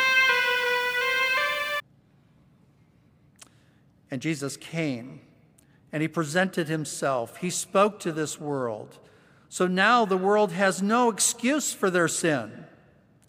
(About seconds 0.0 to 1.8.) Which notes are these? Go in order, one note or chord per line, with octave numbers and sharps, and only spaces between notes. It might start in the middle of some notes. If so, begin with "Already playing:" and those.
Already playing: C5
B4
B4
C5
D5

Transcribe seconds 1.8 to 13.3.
And Jesus came and he presented himself. He spoke to this world. So now the world has no excuse for their sin.